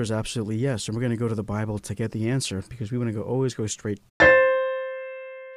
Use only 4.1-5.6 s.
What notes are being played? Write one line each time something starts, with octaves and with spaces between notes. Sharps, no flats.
C5 A6